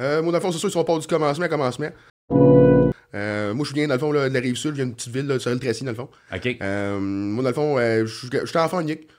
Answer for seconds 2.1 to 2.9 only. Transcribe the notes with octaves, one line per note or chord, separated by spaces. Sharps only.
A#1 F#2 C#3 B4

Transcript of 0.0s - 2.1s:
Euh, moi, dans le fond, c'est sûr, ils sont pas du commencement à commencement.